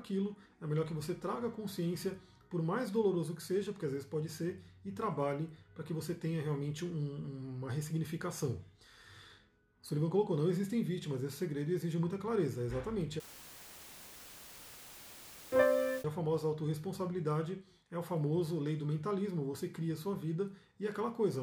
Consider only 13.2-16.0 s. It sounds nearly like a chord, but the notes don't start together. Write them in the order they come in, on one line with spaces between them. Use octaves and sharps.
C4 C5 D5